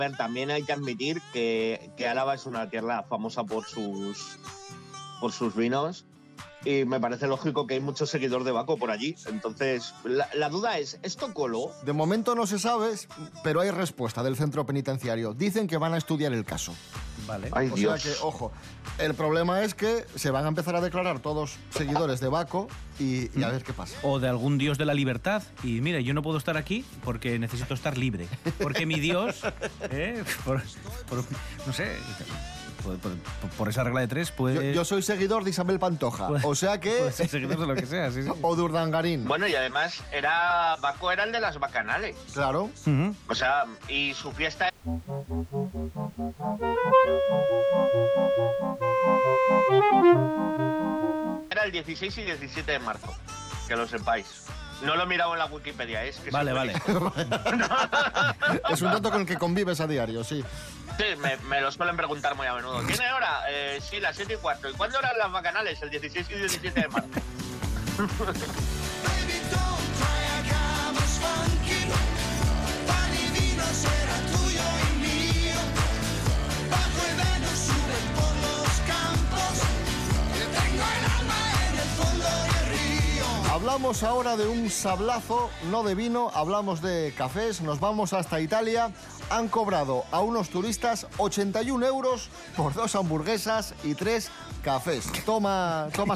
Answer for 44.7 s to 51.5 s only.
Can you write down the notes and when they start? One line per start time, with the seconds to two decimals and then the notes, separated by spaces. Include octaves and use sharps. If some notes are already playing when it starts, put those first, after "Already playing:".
44.85 E2
45.08 C#3 F#3
45.29 E2
45.52 C#3 F#3
45.74 D#2
45.95 D3 F3 G#3
46.17 D#2
46.40 D3 F3 G#3
46.61 D#2 A#4
46.75 B4
46.83 D3 F3 G#3
46.91 C5
47.05 D#2 C#5
47.28 D3 F3 G#3
47.49 A#2
47.71 F3 G#3 C4
47.94 A#2
48.15 F3 G#3 C4
48.37 A#2
48.59 F3 G#3 C4
48.80 A#2 C5
49.02 F3 G#3 C4
49.25 C3
49.47 F3 G#3 C4
49.69 C3 G4
49.80 G#4
49.90 F3 G#3 C4 G4
50.02 F4
50.13 C3 D#4
50.34 F3 G#3 C4
50.57 C3 D#4
50.78 F3 G#3 C4
51.01 A2
51.23 F#3 A#3 C#4